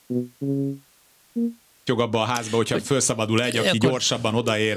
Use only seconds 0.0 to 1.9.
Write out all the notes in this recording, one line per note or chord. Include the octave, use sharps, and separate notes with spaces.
B2
C#3
A#3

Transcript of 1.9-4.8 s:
jog abban a házban, hogyha hogy felszabadul egy, aki akkor, gyorsabban odaér.